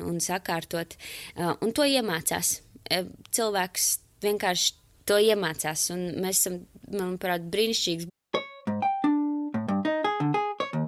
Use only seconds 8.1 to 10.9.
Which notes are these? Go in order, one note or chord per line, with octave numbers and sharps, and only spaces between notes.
C#5
G#2
G5
D4
A2
G2
D#4
G#4
D3
G#4
C#5
D#2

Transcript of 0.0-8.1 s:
un sakārtot. Uh, un to iemācās. Uh, cilvēks vienkārši to iemācās. Un mēs esam, manuprāt, brīnišķīgas